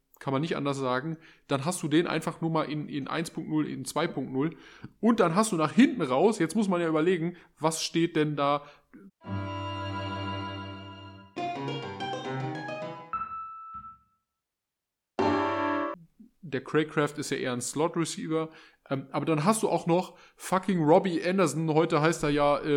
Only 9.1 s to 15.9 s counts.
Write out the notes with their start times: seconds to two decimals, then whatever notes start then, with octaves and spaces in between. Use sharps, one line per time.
9.24 G2 E4 F6
11.38 F4
11.55 C#3
11.68 A#4
11.82 G2
12.00 G5
12.13 C5
12.25 C3
12.40 D#3
12.55 G#5
12.68 D#5
12.82 E3
13.13 E6
15.19 G2 E4 G4 G#4 C#5 D5